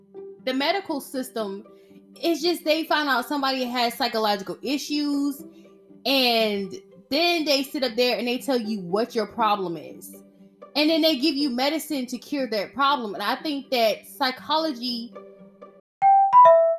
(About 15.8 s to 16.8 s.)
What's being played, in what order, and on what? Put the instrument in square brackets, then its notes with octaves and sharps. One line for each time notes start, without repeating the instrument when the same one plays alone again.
[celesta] G5
B5
E5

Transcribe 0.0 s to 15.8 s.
the medical system is just they find out somebody has psychological issues and then they sit up there and they tell you what your problem is. And then they give you medicine to cure that problem. And I think that psychology